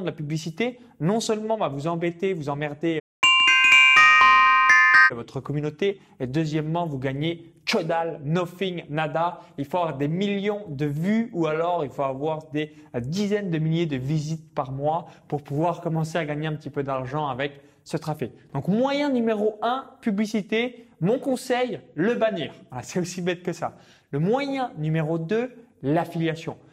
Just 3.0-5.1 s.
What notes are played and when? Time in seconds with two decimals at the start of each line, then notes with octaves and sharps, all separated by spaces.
3.23 C6 D7 F7
3.40 F7
3.47 G6 C7 D#7
3.64 D#7
3.72 C6 D7 F7
3.96 D#6 A#6 D7
4.21 C6
4.46 G6
4.69 C6 A6 C7
4.94 D#6 G6 A#6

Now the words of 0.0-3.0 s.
de la publicité. Non seulement vous embêter, vous emmerder